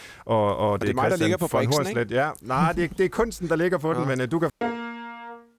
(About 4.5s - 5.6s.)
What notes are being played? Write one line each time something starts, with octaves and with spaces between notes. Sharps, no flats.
A#3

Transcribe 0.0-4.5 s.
Og, og, det er mig, der Christian ligger på Brixen, Hornslet. Ja, nej, det er, det er kunsten, der ligger på den, men øh, du kan